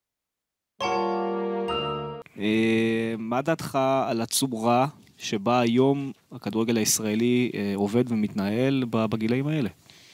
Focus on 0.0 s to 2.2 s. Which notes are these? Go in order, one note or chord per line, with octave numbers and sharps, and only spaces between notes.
G3 A#3 F4 C#5 F#5 A5 C6
D2 A#5 D#6 E6 F7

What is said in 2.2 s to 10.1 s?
אה, מה דעתך על הצורה שבה היום הכדורגל הישראלי עובד ומתנהל בגילאים האלה?